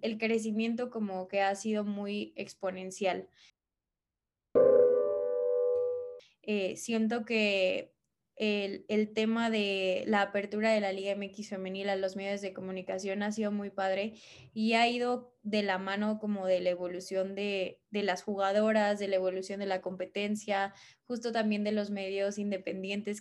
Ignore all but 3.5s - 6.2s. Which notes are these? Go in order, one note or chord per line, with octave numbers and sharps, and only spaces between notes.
G#4 B4 C5 D5